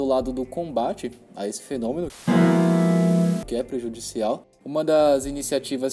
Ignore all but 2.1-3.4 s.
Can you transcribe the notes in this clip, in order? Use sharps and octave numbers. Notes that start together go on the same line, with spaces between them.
F3 G#3 A#3 B3 E4 F#4